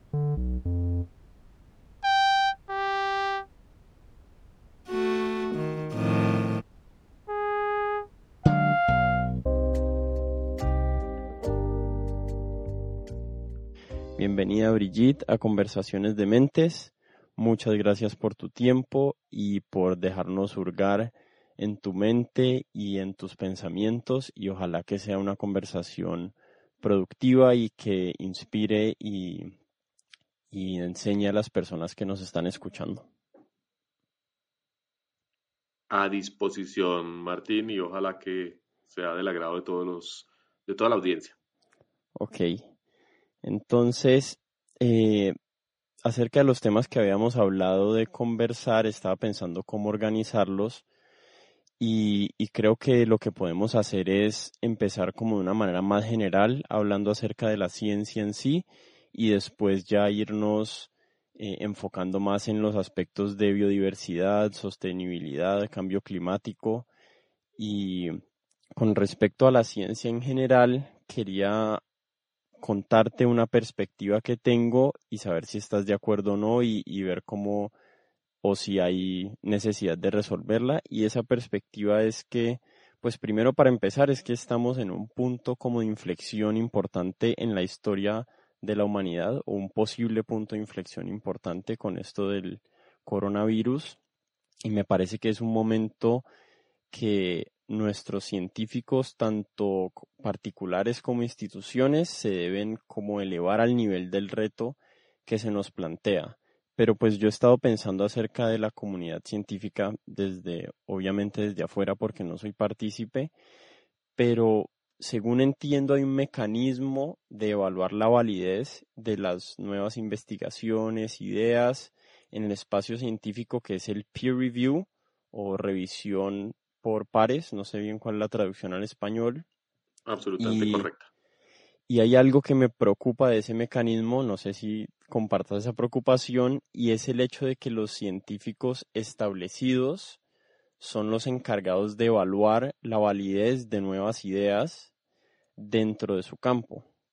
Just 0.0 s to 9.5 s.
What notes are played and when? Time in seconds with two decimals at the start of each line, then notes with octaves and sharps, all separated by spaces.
0.13 D3
0.37 B1
0.65 F2
2.04 G5
2.69 G4
4.88 A3 F#4
5.55 D#3
5.94 F2 A2 D#3
7.29 G#4
8.45 D3 F#3 G#3 F5
8.88 B1